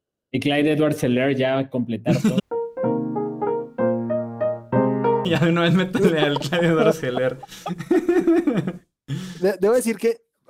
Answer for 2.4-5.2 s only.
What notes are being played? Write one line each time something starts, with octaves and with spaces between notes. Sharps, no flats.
A#4
C5
C3 D#3 A#3 A#4
G#4
G#4
A#4
A#2 A#3 C5
D#5
D#5
C3 G#3 C5
A#4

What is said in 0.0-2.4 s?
Y Clyde Edwards Seller ya completar todo.